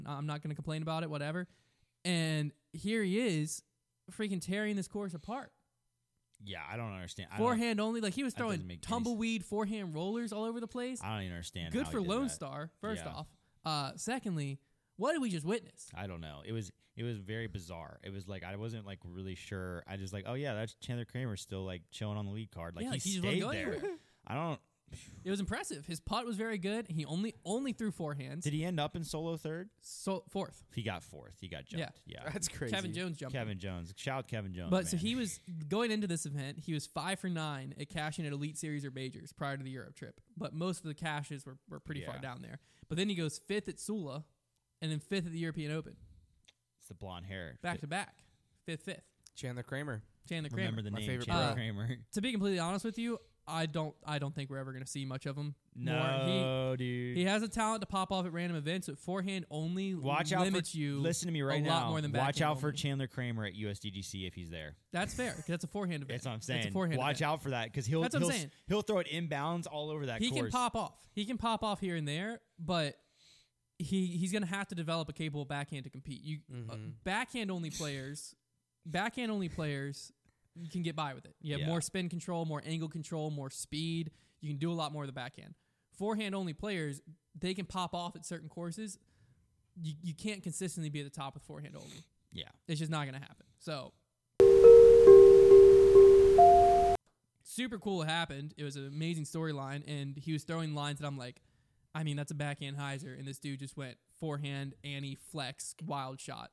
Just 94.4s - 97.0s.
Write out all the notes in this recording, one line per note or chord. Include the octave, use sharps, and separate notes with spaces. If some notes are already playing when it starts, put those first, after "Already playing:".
Already playing: G4 A#4
A#4
G4
G4
G4
F5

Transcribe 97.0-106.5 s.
super cool. It happened. It was an amazing storyline, and he was throwing lines that I'm like, I mean, that's a backhand hyzer, and this dude just went forehand, Annie, flex, wild shot.